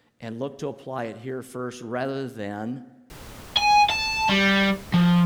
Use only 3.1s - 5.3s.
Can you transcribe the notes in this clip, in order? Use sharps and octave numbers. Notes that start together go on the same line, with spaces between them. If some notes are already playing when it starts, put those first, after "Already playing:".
G#5
A5
G3
F3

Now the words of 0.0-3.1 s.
and look to apply it here first rather than